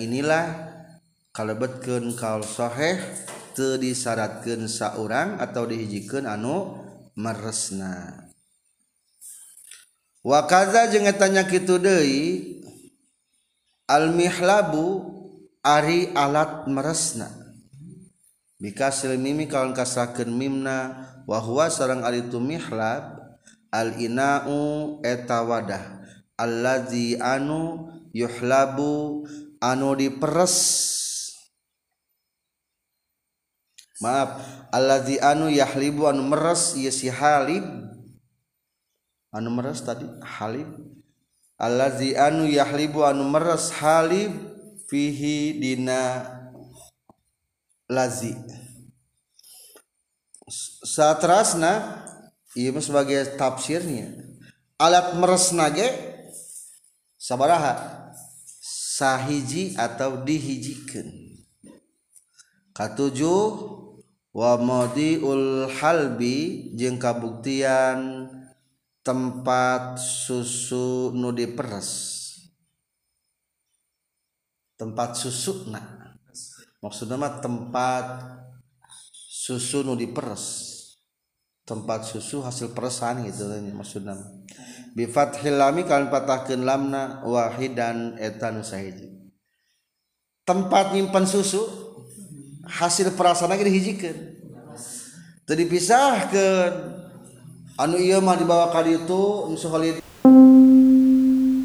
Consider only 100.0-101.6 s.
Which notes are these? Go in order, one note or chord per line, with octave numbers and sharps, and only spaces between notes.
C4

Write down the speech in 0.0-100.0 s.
inilah kalebetkeun kaul sahih teu disyaratkeun saurang atau dihijikeun anu meresna wakaza jeung tanya kitu deui almihlabu ari alat meresna bikasil mimi kawan kasrakeun mimna wa huwa sareng ari tu mihlab al inau eta wadah. Allazi anu yuhlabu anu diperes maaf. Allazi anu yahlibu anu meres ieu si halib. Anu meres tadi halib. Allazi anu yahlibu anu meres halib fihi dina lazi. Satrasna ieu sebagai tafsirnya. Alat meres nage sabaraha? Sahiji atau dihijikan katujuh wa madiul halbi jeung kabuktian tempat susu nu diperes. Tempat susu nah maksudnya mah tempat susu nu diperes. Tempat susu hasil peresan gitu maksudnya bi fathil lami kalian patahkeun lamna wahidan etan sahiji tempat nyimpan susu hasil perasaan lagi dihijikan tadi pisah ke anu iya mah dibawa kadi itu musuhalid